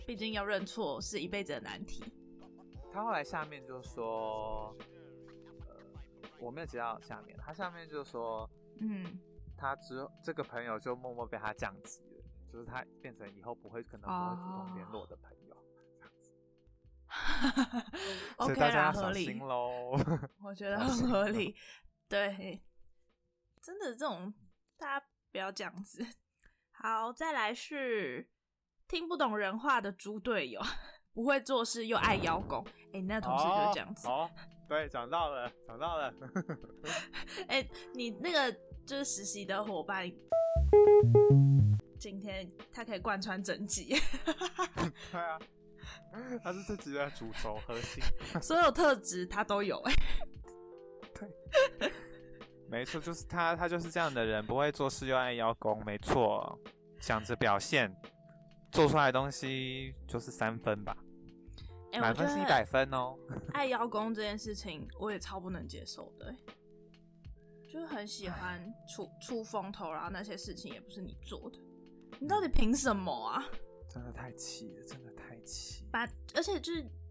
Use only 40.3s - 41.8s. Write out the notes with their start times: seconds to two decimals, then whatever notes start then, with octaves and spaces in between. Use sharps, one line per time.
40.32 E5
40.56 C#2
40.73 G#4
40.87 G#4
41.03 A#2
41.15 G#4
41.30 C#3
41.59 G#2